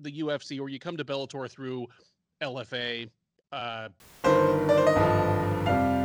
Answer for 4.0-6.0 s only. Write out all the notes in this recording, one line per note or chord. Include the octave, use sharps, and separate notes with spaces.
G1 G2 D#3 C5
D5
C5
D#5
G#1 G2 D3 F3
F2 C3 G3 F5